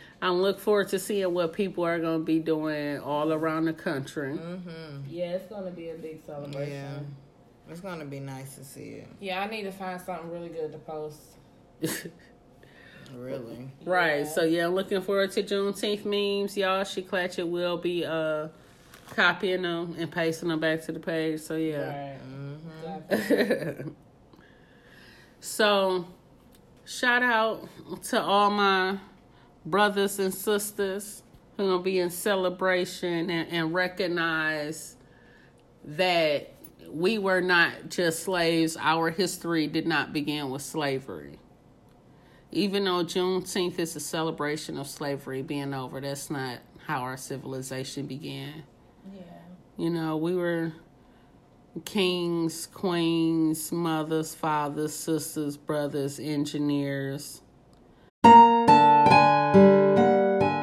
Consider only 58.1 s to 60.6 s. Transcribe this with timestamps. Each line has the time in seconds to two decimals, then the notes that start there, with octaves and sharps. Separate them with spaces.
58.24 A#3 A#5
58.68 D3 A5
59.06 G5
59.10 D3 G#5
59.54 G3
59.96 A#3 F#5
60.40 D3 G#5